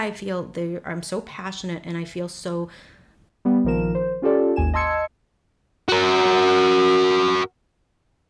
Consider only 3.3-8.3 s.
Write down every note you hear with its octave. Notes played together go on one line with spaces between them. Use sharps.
G3 B3
A#1 D#3 F3 A#4 E7
C5
C#4 F4 G4 A4 D5
G#1 D#2 G#5 E7
D#5 A5 C6 E6 G#6 C#7
F#4 A#4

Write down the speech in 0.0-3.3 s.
I feel I'm so passionate and I feel so